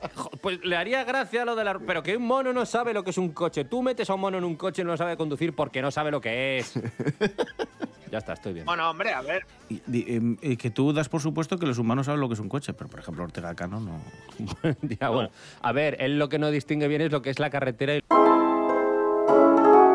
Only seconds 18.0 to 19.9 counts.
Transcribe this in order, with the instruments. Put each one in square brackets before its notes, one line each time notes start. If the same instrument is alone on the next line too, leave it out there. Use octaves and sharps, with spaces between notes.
[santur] G#3 C4 E4 C6
A5
C5
G#3 C#4 E4 A4
A4
G#4
F#4